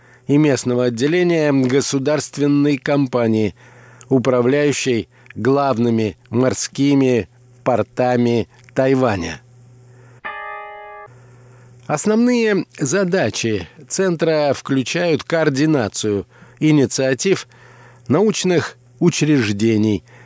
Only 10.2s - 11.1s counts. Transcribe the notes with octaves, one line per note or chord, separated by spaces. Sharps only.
G#4 D5 D#5 A5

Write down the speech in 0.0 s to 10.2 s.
и местного отделения государственной компании, управляющей главными морскими портами Тайваня.